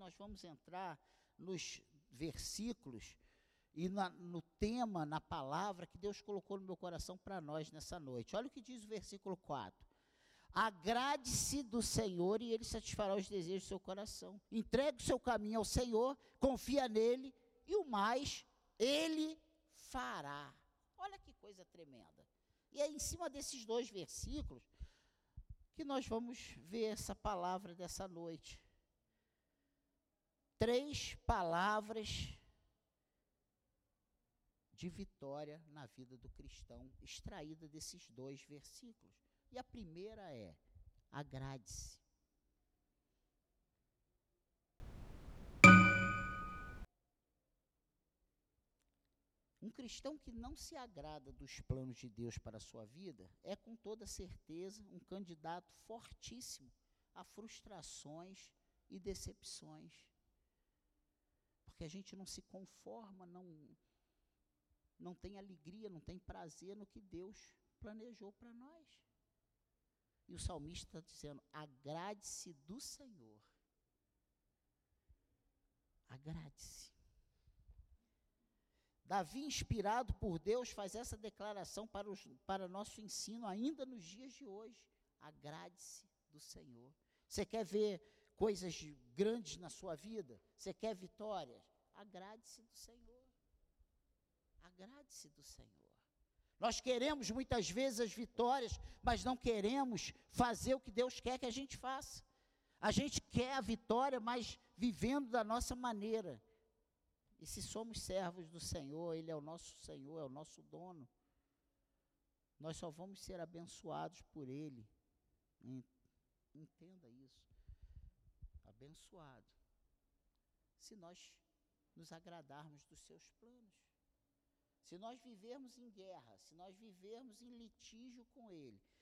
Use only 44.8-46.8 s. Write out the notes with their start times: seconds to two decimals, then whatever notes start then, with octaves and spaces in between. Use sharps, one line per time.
45.64 G#2 C3 F#3 D#6 F#6 D7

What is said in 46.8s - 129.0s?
Um cristão que não se agrada dos planos de Deus para a sua vida é, com toda certeza, um candidato fortíssimo a frustrações e decepções. Porque a gente não se conforma, não, não tem alegria, não tem prazer no que Deus planejou para nós. E o salmista está dizendo: agrade-se do Senhor. Agrade-se. Davi, inspirado por Deus, faz essa declaração para, os, para nosso ensino ainda nos dias de hoje. Agrade-se do Senhor. Você quer ver coisas grandes na sua vida? Você quer vitórias? Agrade-se do Senhor. Agrade-se do Senhor. Nós queremos muitas vezes as vitórias, mas não queremos fazer o que Deus quer que a gente faça. A gente quer a vitória, mas vivendo da nossa maneira. E se somos servos do Senhor, Ele é o nosso Senhor, é o nosso dono, nós só vamos ser abençoados por Ele Entenda isso. Abençoado. Se nós nos agradarmos dos seus planos. Se nós vivermos em guerra, se nós vivermos em litígio com ele,